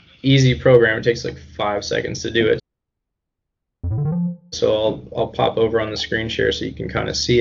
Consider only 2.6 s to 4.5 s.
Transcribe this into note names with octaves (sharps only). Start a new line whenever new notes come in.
F2
A2
D3
D#3
F3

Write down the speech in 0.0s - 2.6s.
easy program. It takes like five seconds to do it.